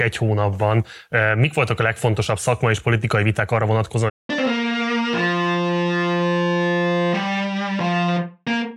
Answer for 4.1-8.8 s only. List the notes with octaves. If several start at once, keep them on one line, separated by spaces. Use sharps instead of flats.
D4
C4
A#3
F3
G3
F3
A#3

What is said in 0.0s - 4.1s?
egy hónapban mik voltak a legfontosabb szakmai és politikai viták arra vonatkozóan,